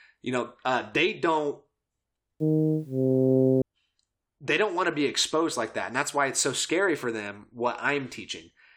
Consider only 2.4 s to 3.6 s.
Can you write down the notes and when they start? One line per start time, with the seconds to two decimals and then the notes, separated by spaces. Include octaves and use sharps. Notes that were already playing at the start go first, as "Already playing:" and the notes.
Already playing: D#3
2.85 C3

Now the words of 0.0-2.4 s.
you know uh, they don't